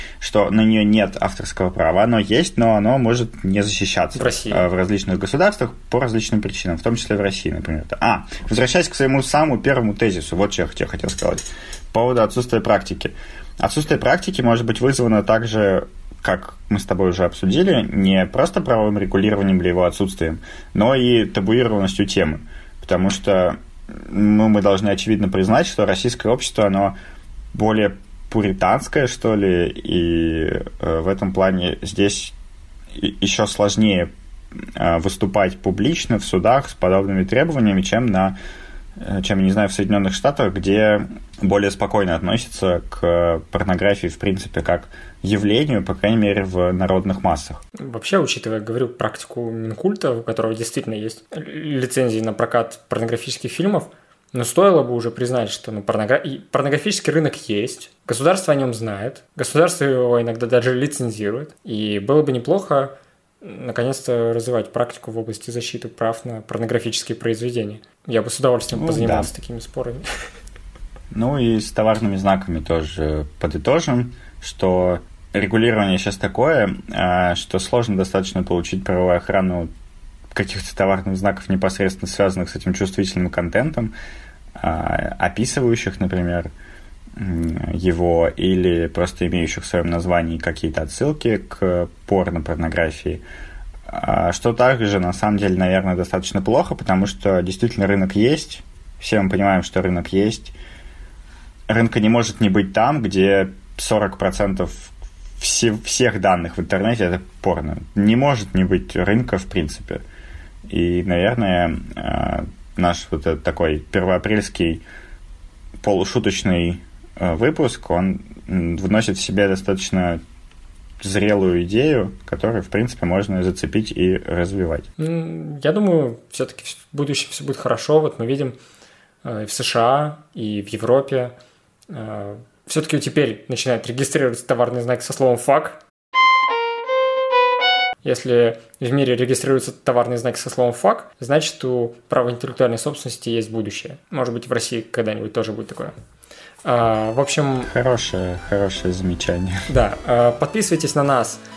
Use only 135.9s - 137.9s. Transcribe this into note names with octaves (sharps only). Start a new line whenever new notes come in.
C6
A#4
C5
B4
F#5